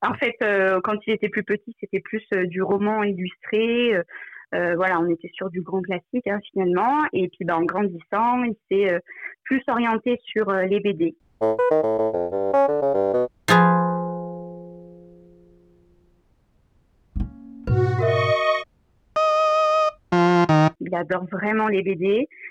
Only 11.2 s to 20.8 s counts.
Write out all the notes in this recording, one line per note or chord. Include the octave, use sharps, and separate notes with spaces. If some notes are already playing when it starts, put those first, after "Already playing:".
A2
B4
D#3
A2
A2
F2
G2
C#4
D3
C#3
G2
B2
F3 F4 G#4 B4
A#3 C#4
G#2 B2 F#4 B4
F#4 A#4 D#5 E5 C#6
D#5
F3
D#3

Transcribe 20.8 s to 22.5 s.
Il adore vraiment les BD